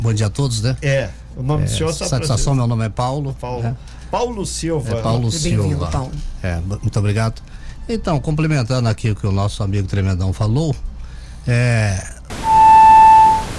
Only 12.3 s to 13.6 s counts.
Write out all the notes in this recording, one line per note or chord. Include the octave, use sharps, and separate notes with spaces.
A5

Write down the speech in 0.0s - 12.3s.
Bom dia a todos, né? É. O nome é, do senhor está Satisfação, meu nome é Paulo. Paulo. Né? Paulo Silva. É Paulo Silva. Paulo. É, muito obrigado. Então, complementando aqui o que o nosso amigo Tremendão falou, é,